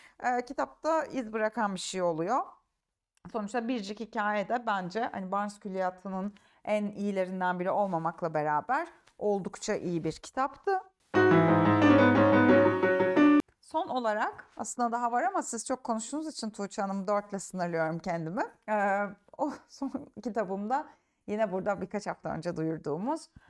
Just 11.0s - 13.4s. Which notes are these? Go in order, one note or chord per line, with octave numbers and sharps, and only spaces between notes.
G#2 F#4
E3 E4
G#2
G#2
G#2 D4
C#4
G#2 B3
G#2 C#4
G#2 B3
F#3 C#4
F#3
F#3
F#3
F#3 D4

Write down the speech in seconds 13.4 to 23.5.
Son olarak aslında daha var ama siz çok konuştuğunuz için Tuğçe Hanım dörtle sınırlıyorum kendimi. Ee, o son kitabımda yine burada birkaç hafta önce duyurduğumuz